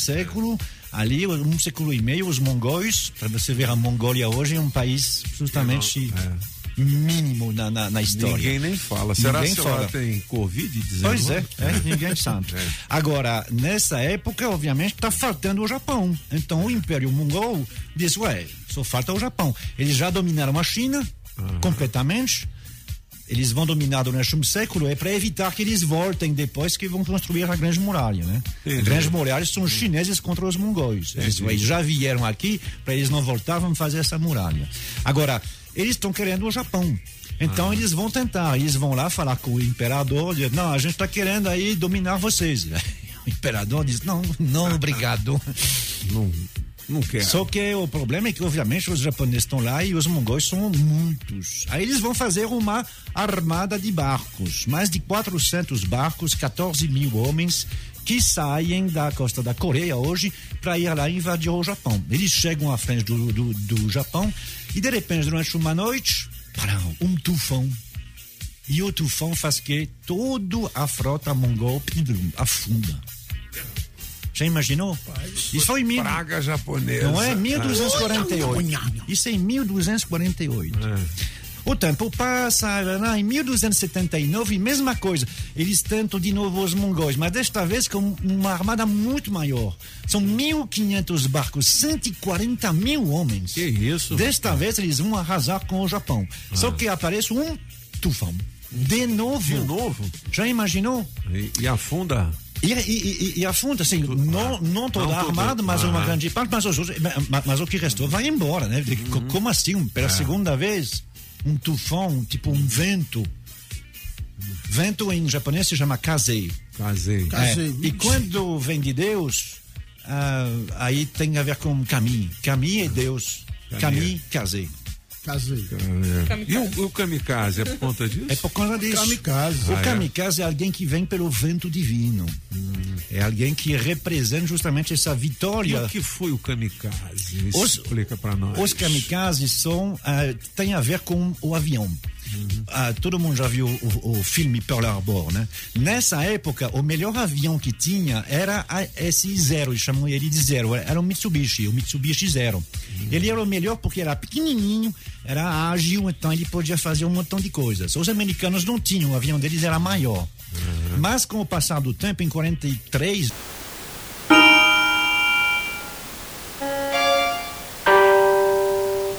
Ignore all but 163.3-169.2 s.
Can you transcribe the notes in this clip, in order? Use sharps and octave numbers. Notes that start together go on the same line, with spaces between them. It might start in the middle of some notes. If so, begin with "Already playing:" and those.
D#4 G#5 B5 F6 D7 D#7 F7
C#4
C#5 F5 D6
G4 D5 A#5 B5 G6